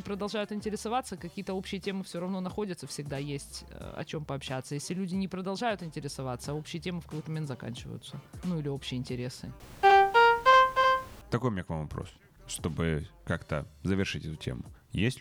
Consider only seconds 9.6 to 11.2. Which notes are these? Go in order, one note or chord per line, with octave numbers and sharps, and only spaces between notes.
G4
A#4
C5
C5